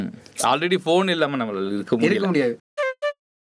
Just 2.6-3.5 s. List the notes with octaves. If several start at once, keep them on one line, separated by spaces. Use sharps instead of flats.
D5
C5
D5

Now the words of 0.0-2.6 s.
ஆல்ரெடி ஃபோன் இல்லாம நம்மளால இருக்க இருக்க முடியாது.